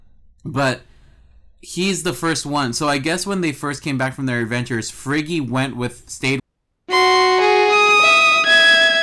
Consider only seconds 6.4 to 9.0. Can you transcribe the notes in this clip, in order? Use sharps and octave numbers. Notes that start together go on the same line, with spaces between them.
F#4 C6
G#4
D#6
E5
E5 G#6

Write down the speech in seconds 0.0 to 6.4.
but he's the first one. So I guess when they first came back from their adventures, Friggy went with, stayed